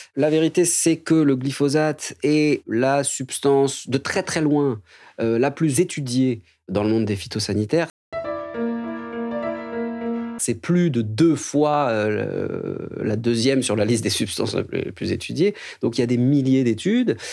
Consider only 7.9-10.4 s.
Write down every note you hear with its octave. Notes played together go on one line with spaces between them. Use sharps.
E5
E4 D5
A#3
E4
A#3
D5
E4 E5
A#3
A#3